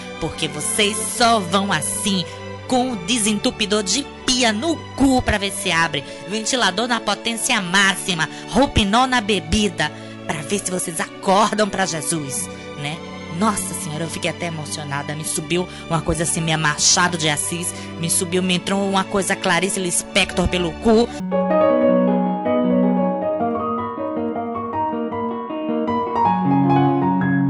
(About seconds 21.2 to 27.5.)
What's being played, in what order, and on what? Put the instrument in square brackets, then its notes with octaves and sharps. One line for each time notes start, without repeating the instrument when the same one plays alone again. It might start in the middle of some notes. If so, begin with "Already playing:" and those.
Already playing: [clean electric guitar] F#3
[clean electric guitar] G#4 [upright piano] C#5
[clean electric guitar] D#4 [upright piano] D#5
[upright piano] C#5
[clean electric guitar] B3
[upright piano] C#5
[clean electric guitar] F#3
G#4
D#4
[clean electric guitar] B3 [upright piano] D#5
[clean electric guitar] F#3
[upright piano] C#5
[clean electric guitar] G#4
[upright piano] C#5
[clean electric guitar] D#4
[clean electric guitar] D#4 [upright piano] D#5
[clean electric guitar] A#3 [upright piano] F5
[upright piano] C#6
[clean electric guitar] A#3 [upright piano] D#6
[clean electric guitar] F#4 [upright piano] B5
[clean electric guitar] D#4 [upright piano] C#5
[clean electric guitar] A#3 [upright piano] D#5
[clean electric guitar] A#3 [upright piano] F5
[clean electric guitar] F#4 [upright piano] C#6
[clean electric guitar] D#4 [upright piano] A#5
[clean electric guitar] A#3
[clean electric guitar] A#3 [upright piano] B5
[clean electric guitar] F#4
D#4
A#3
[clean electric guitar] A#3 [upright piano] B5
[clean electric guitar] F#4
[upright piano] A#5
[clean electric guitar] F#3 [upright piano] G#5
[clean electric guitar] C#3
[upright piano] G#5
[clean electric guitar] F4
[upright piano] G#5
F#5
[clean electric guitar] C#4
[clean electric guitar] F#3 [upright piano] A#5
[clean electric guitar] C#3 [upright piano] G#6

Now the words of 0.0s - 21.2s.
porque vocês só vão assim com o desentupidor de pia no cu pra ver se abre, ventilador na potência máxima, roupinol na bebida, pra ver se vocês acordam pra Jesus, né? Nossa senhora, eu fiquei até emocionada. Me subiu uma coisa assim, minha Machado de Assis. Me subiu, me entrou uma coisa Clarice Lispector pelo cu.